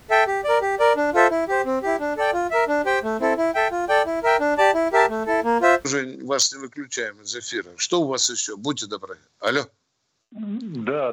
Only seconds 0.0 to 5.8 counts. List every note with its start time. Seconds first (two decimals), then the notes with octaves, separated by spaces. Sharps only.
0.10 A4 E5 G5
0.27 G4
0.44 A#4 D5
0.61 G4
0.79 A#4 D5
0.96 D4
1.13 F4 A4 C5 E5
1.31 E4
1.48 G4 C5
1.65 C4
1.82 E4 G4
2.00 D4
2.17 A4 D5 G5
2.33 F4
2.51 A#4 E5
2.68 D4
2.85 G4 C5 G5
3.03 A3
3.20 C4 E4 A4
3.37 E4
3.55 A4 E5 G5
3.71 F4
3.89 A4 D5 G5
4.06 E4
4.23 A#4 E5 G5
4.40 D4
4.58 G4 D5 A5
4.74 E4
4.92 G4 A#4 E5 A5
5.09 A3
5.26 E4 A4
5.44 A#3
5.61 F4 C5 E5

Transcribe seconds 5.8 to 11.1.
же вас не выключаем из эфира. Что у вас еще? Будьте добры. Алло. Да,